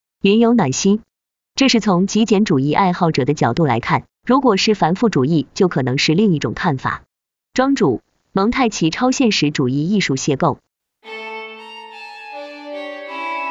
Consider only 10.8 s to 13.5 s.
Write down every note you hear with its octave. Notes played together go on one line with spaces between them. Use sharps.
A3 A4
A#5
G#5 A5
D4 D5
G4 C#5
C#4 E4